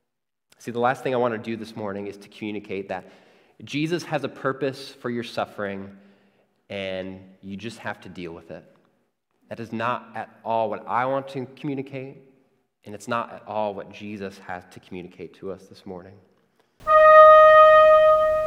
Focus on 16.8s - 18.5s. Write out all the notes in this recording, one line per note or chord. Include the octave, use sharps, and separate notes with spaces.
D#5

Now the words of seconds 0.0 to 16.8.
See, the last thing I want to do this morning is to communicate that Jesus has a purpose for your suffering and you just have to deal with it. That is not at all what I want to communicate, and it's not at all what Jesus has to communicate to us this morning.